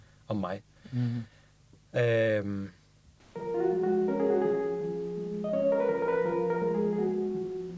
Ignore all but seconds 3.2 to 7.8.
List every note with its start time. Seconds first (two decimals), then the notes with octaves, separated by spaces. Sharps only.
3.36 F3 A#4
3.54 F4
3.60 F#4
3.73 G#3
3.84 F#4
4.08 C#4 A#4
4.20 G#4
4.30 F#4
4.42 F3 G#4
4.81 F3
5.17 G#3
5.44 D#5
5.53 C#4 C#5
5.72 A#4
5.80 B4
5.89 F3 A#4
6.02 A#4
6.08 B4
6.25 F3 A#4
6.50 A#4
6.62 G#3
6.74 G#4
6.93 G#4
6.99 B3 F#4
7.35 F3